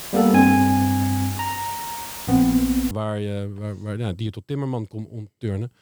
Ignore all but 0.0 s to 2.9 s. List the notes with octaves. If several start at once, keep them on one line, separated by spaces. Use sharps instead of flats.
G3 A#3 B3 A4
G2 C4 G#5
A#5
A#1 B3 C4